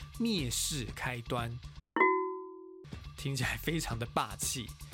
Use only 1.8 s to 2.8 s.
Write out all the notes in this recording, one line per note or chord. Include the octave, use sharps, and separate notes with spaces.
E4 F#4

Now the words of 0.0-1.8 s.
灭世开端》，